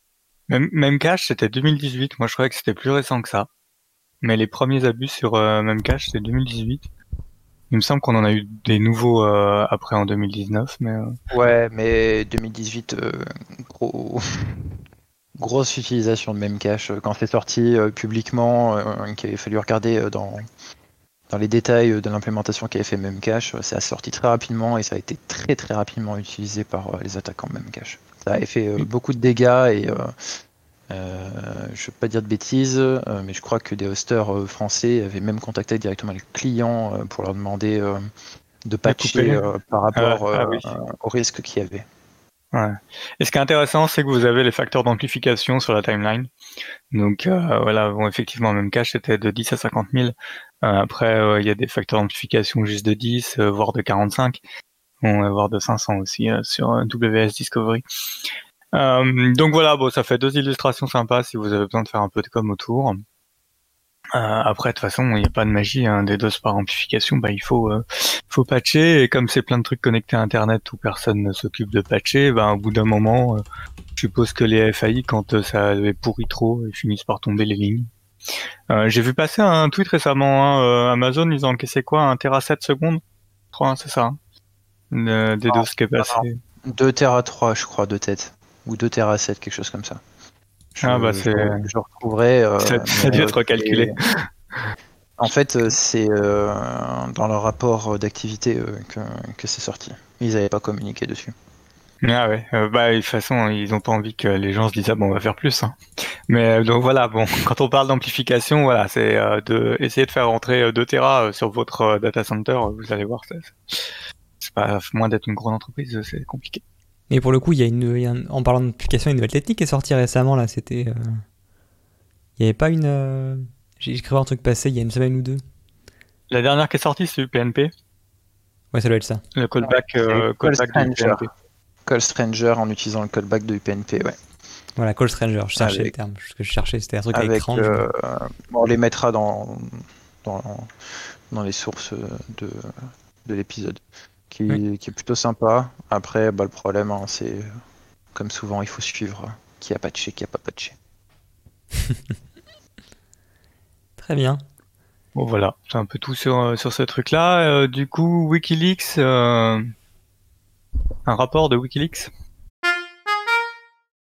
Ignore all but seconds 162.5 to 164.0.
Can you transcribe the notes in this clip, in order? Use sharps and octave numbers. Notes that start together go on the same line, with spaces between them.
F4
G#4
A#4